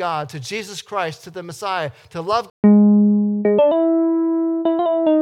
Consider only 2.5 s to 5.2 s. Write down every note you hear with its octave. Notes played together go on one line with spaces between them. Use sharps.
G#3
G#3
D4
E4
E4
F4
E4
D#4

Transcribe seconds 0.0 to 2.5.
God, to Jesus Christ, to the Messiah, to love